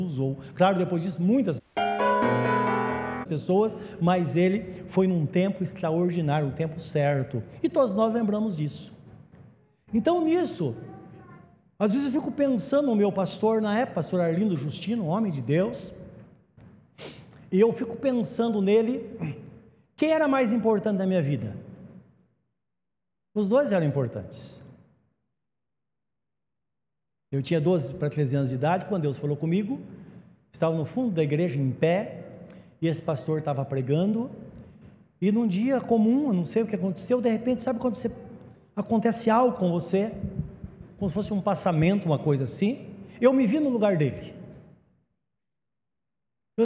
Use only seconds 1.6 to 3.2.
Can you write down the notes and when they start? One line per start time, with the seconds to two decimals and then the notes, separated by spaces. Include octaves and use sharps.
1.77 G#3 F5 G5
1.99 G#3 B4 C#5
2.22 B2 A#4 C5
2.45 G#3 A4 B4
2.67 G#3 G4 A4
2.89 E2